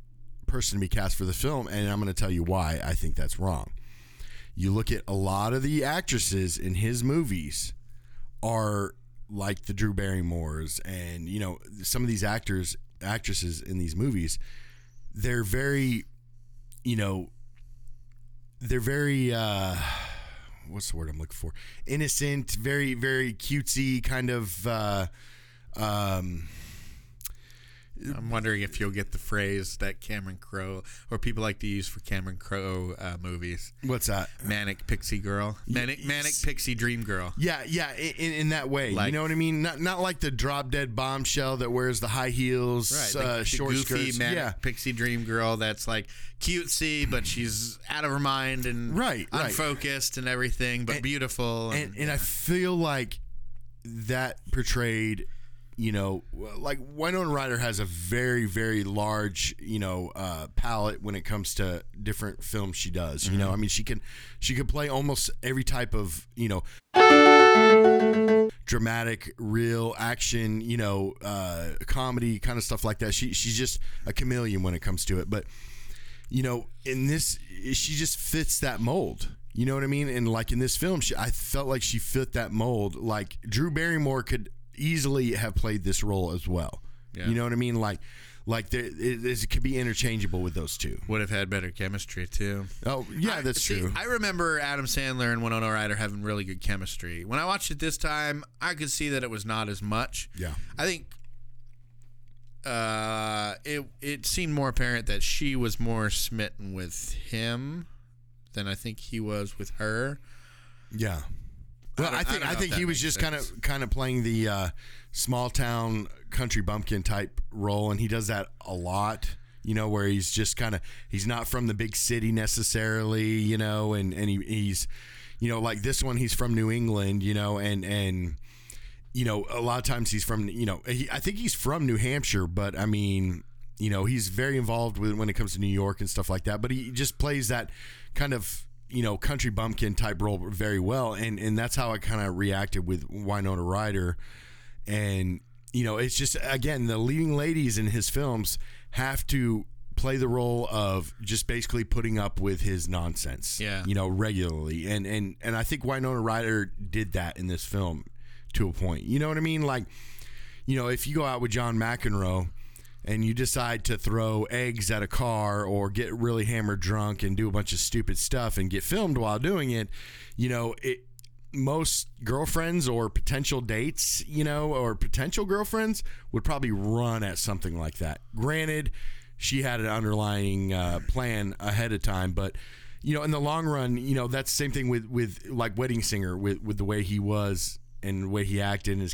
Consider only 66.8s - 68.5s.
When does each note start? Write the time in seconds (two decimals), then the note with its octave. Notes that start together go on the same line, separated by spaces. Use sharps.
66.96 F#4 A4
67.10 D4
67.26 F#4
67.39 F#4
67.55 A3
67.69 A3
67.84 F#4
67.99 A3
68.13 A3
68.28 A3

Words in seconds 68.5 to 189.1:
dramatic, real action, you know, uh, comedy kind of stuff like that. She she's just a chameleon when it comes to it. But you know, in this, she just fits that mold. You know what I mean? And like in this film, she, I felt like she fit that mold. Like Drew Barrymore could easily have played this role as well. Yeah. You know what I mean? Like, like there, it, it could be interchangeable with those two. Would have had better chemistry too. Oh yeah, I- that's see, true. I remember Adam Sandler and Winona Ryder having really good chemistry. When I watched it this time, I could see that it was not as much. Yeah. I think uh, it it seemed more apparent that she was more smitten with him than I think he was with her. Yeah. Well, I, I think don't I, think he was just kind of kind of playing the uh, small town country bumpkin type role, and he does that a lot. You know, where he's just kind of he's not from the big city necessarily. You know, and and he, he's you know like this one he's from New England. You know, and and you know a lot of times he's from you know he, I think he's from New Hampshire, but I mean you know he's very involved with when it comes to New York and stuff like that. But he just plays that kind of you know country bumpkin type role very well, and and that's how I kind of reacted with Winona Ryder, and you know it's just again the leading ladies in his films have to play the role of just basically putting up with his nonsense Yeah. you know regularly. And and and I think Winona Ryder did that in this film to a point. You know what I mean? Like you know if you go out with John McEnroe and you decide to throw eggs at a car or get really hammered drunk and do a bunch of stupid stuff and get filmed while doing it, you know, it most girlfriends or potential dates, you know, or potential girlfriends would probably run at something like that. Granted, she had an underlying uh, plan ahead of time, but you know, in the long run, you know, that's the same thing with with like Wedding Singer with with the way he was and the way he acted and his